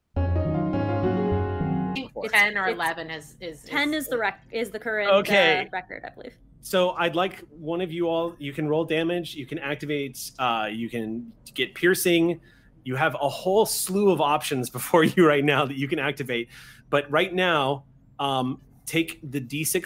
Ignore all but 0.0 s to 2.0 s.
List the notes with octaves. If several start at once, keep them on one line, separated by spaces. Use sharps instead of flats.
F2 C#4
D#4
D#3 F#3
F4
G#2 C#4
F4
F#3 A#3 F#4
G#4
F#2
D#3 F#3 C4